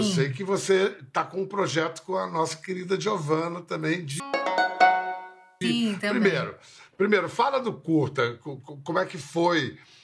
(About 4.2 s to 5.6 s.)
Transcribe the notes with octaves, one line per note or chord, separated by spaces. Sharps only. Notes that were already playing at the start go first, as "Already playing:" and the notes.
Already playing: C#4
C#5
F#3
F#5
F#3 F#5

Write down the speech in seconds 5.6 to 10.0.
Sim, também. Primeiro, primeiro, fala do curta. Como é que foi?